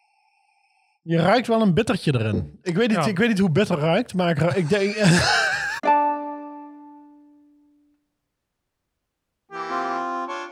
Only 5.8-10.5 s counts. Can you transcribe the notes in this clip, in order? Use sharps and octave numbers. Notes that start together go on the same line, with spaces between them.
D4 D5 A5
E3 A#3 G4
C4 F4
D4 F4 C#5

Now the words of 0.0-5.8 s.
Je ruikt wel een bittertje erin. Ik weet niet, Ja. ik weet niet hoe bitter ruikt, maar ik, ik denk...